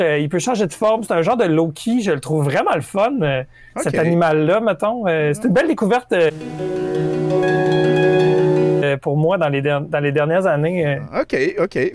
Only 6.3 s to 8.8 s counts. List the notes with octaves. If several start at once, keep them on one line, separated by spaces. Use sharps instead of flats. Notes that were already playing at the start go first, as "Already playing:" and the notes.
Already playing: D#3
B3
F#3
D#3
D#3
B3
F#3
G#5
D#3 A5
D#3
G#5
B3
G#5
F#3
G#5
D#3 A5
D#3
B3 B5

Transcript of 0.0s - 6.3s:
euh, il peut changer de forme. C'est un genre de Loki. Je le trouve vraiment le fun, euh, cet animal-là, mettons. Euh, c'est une belle découverte